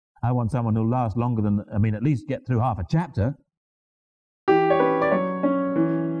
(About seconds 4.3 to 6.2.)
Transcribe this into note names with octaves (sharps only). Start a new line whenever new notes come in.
E3 G4
C#5
C#4 B4
D5
F#3 C#5
C#4
E3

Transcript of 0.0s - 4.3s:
I want someone who'll last longer than, I mean, at least get through half a chapter.